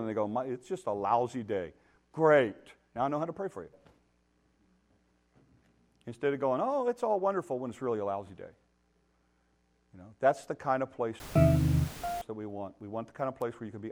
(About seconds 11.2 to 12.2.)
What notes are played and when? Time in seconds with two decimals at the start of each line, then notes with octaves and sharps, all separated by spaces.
11.35 E2 C3 D#3 E5
12.04 F5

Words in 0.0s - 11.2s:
And they go, it's just a lousy day. Great. Now I know how to pray for you. Instead of going, oh, it's all wonderful when it's really a lousy day. You know, that's the kind of place